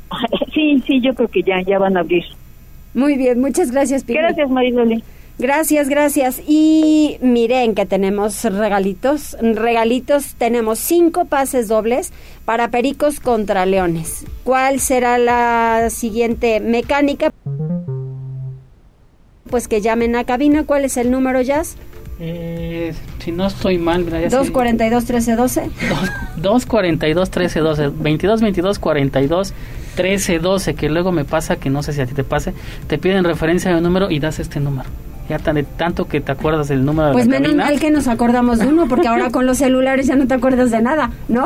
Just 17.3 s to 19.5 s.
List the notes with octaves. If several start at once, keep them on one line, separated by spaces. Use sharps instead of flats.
C#3
D#3
F3
C3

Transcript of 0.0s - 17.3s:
Sí, sí, yo creo que ya, ya van a abrir. Muy bien, muchas gracias, Pili. Gracias, Mariloli. Gracias, gracias. Y miren que tenemos regalitos. Regalitos, tenemos cinco pases dobles para Pericos contra Leones. ¿Cuál será la siguiente mecánica?